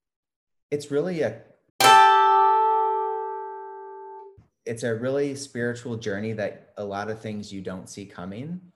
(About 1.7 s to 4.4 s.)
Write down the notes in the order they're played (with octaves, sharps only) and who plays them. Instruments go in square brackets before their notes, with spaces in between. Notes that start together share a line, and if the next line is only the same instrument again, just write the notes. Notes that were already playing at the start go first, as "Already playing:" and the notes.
[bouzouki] G4 A4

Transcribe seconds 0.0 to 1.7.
It's really a,